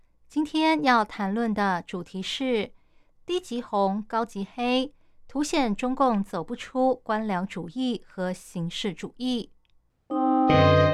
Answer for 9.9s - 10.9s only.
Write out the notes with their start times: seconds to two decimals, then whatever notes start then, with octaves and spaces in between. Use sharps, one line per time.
10.11 C4 D#4
10.49 F#2 D3 B4 C5 D#5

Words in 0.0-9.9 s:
今天要谈论的主题是低级红、高级黑，凸显中共走不出官僚主义和形式主义。